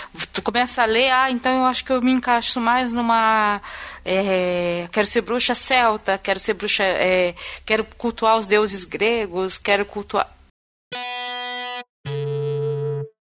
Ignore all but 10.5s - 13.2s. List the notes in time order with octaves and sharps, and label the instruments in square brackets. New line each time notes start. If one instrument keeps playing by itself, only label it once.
[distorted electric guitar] B4 F#5
[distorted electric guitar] C#3 [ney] A4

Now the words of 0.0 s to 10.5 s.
Tu começa a ler, ah, então eu acho que eu me encaixo mais numa. É, quero ser bruxa celta, quero ser bruxa. É, quero cultuar os deuses gregos, quero cultuar